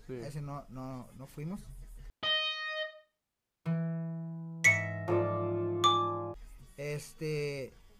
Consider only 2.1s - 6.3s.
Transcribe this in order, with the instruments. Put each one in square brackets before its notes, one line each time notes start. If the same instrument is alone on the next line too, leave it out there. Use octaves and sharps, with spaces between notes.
[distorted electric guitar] D#5
[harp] E3
[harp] G#2 E5 A#6 [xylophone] B6 C#7
[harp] G#2 [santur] F3 A4 D5
[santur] G#5 [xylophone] D6